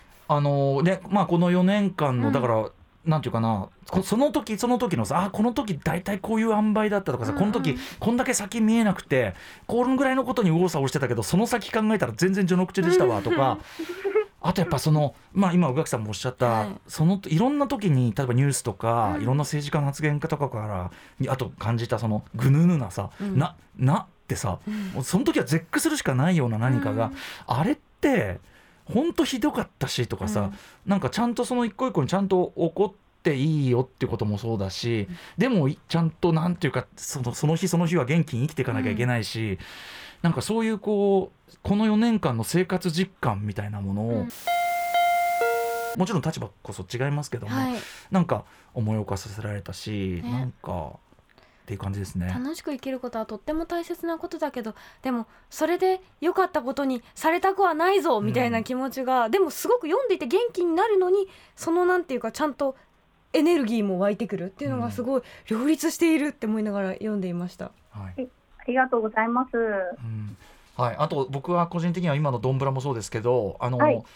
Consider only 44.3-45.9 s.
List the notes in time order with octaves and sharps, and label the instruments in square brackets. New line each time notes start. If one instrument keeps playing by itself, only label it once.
[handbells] F5
F5
A#4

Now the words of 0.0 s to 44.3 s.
あのねまあこの4年間のうんだから、なんていうかなこその時その時のさあこの時大体こういう塩梅だったとかさ、うんうんこの時こんだけ先見えなくてこのぐらいのことに右往左往してたけどその先考えたら全然序の口でしたわとか。あとやっぱその、まあ、今宇垣さんもおっしゃった、はい。そのいろんな時に例えばニュースとか、うん。いろんな政治家の発言とかからあと感じたそのぐぬぬなさ、うん。ななってさ、うん。その時は絶句するしかないような何かが、うん。あれって本当ひどかったしとかさ、うん。なんかちゃんとその一個一個にちゃんと怒っていいよっていうこともそうだし、でもいちゃんとなんていうかそのその日その日は元気に生きていかなきゃいけないし、なんかそういうこうこの4年間の生活実感みたいなものを、うん。